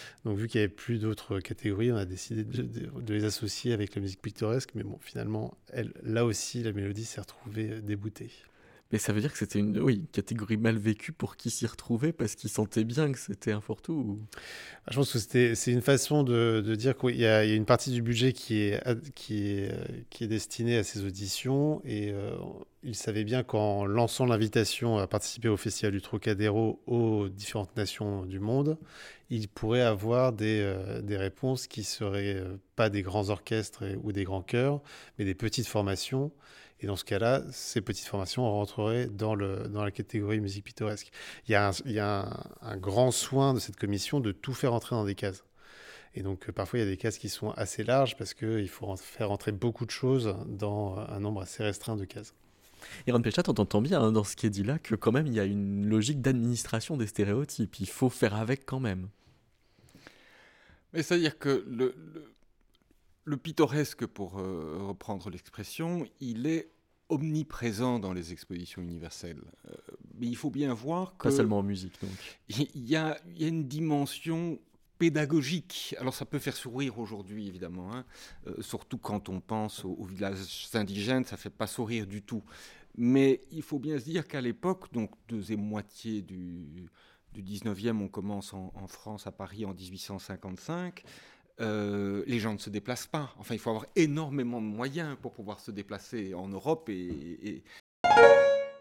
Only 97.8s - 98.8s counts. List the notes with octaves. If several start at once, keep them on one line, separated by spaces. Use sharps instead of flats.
F5
G#5
A#4
C#5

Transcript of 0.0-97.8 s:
Donc vu qu'il y avait plus d'autres catégories on a décidé de, les associer avec la musique picturesque mais bon finalement là aussi la mélodie s'est retrouvée déboutée mais ça veut dire que c'était une oui, catégorie mal vécue pour qui s'y retrouvait parce qu'il sentait bien que c'était un fourre-tout ou... Ah, je pense que c'était, c'est une façon de, de dire qu'il y, y, a une partie du budget qui est, qui est, qui est destinée à ces auditions et euh, il savait bien qu'en lançant l'invitation à participer au Festival du Trocadéro aux différentes nations du monde, il pourrait avoir des, euh, des réponses qui seraient euh, pas des grands orchestres ou des grands chœurs, mais des petites formations et dans ce cas-là, ces petites formations rentreraient dans, le, dans la catégorie musique pittoresque. Il y a, un, il y a un, un grand soin de cette commission de tout faire entrer dans des cases. Et donc, euh, parfois, il y a des cases qui sont assez larges parce qu'il faut faire entrer beaucoup de choses dans un nombre assez restreint de cases. Iran Péchat, on entend bien hein, dans ce qui est dit là que quand même il y a une logique d'administration des stéréotypes. Il faut faire avec quand même. Mais c'est-à-dire que le, le, le pittoresque, pour euh, reprendre l'expression, il est omniprésent dans les expositions universelles. Euh, mais il faut bien voir que... Pas seulement en musique, donc. Il y, a, y a une dimension pédagogique. Alors ça peut faire sourire aujourd'hui, évidemment, hein. euh, surtout quand on pense aux, villages indigènes, ça fait pas sourire du tout. Mais il faut bien se dire qu'à l'époque, donc deuxième moitié du, du 19e, on commence en, France, à Paris, en 1855, euh, les gens ne se déplacent pas. Enfin, il faut avoir énormément de moyens pour pouvoir se déplacer en Europe et